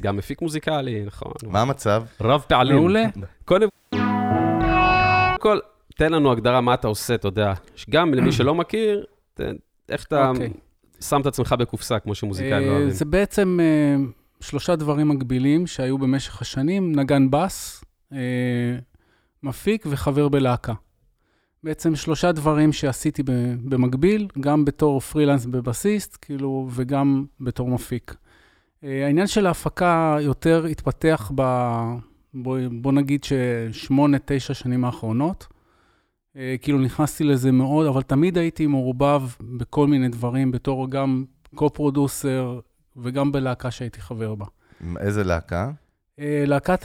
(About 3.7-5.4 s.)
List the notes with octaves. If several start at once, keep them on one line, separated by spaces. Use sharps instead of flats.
G#2 B3
A2 E3
F#1 F#4
G1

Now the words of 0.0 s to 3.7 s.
גם מפיק מוזיקלי, נכון. מה המצב? רב פעלים. מעולה. קודם